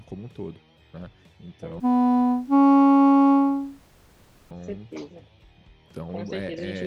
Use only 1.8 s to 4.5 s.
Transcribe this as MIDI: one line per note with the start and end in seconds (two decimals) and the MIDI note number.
1.83 2.41 59
2.50 3.73 61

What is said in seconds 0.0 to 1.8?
como um todo. Né? Então.